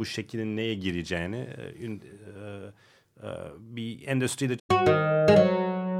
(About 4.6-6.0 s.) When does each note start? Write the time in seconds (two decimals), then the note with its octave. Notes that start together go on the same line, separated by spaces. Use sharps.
4.70 F#4
4.86 D#3
5.28 G#3
5.36 F#3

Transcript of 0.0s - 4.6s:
Bu şekilin neye gireceğini e, e, e, bir endüstride